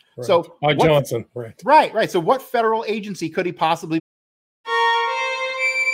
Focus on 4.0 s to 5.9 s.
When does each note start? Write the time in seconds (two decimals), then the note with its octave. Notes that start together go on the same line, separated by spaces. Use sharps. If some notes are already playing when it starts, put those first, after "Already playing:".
4.67 A#4 C#6
5.08 C5
5.60 D7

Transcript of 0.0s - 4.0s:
Right. So by what- Johnson, right? Right, right. So what federal agency could he possibly